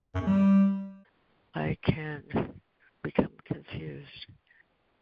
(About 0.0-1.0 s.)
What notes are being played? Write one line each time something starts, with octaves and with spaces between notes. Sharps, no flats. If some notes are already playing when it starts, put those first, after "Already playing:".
F#2
E2
G3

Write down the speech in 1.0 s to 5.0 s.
I can become confused,